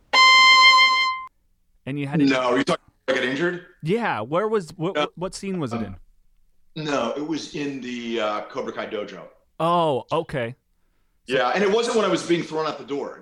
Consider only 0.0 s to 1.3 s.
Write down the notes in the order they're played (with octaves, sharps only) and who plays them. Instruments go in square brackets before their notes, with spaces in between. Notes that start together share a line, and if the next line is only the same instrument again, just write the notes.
[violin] C6